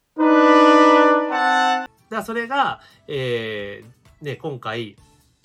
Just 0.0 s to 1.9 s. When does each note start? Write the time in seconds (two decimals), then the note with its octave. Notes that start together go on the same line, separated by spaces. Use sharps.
0.19 D4 D#4 B4
1.31 C4 F#5 A5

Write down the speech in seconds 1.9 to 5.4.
だから、それが、えー、ね、今回、